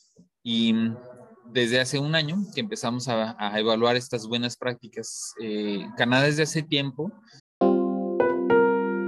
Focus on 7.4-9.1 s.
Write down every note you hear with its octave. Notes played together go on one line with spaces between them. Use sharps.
G3 C4 F4
B4
A#4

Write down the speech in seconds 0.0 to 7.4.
y desde hace un año que empezamos a, evaluar estas buenas prácticas. Eh, Canadá desde hace tiempo